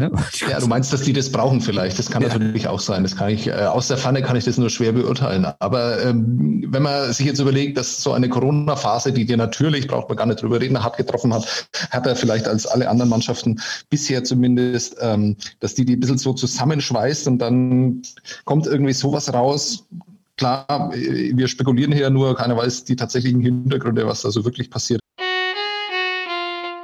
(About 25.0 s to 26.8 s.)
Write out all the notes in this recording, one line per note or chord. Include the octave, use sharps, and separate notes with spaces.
F#4
G#4
F#4
F4